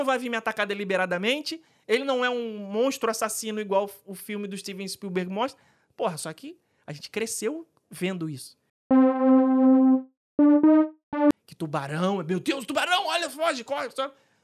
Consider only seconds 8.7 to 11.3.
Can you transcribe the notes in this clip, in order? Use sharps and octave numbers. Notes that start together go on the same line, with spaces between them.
C4
D4
D#4
D4